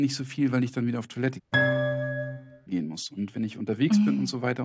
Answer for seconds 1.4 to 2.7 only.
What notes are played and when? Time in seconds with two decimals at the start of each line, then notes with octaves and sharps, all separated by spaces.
1.54 C3 D5 G#6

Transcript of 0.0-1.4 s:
nicht so viel, weil ich dann wieder auf Toilette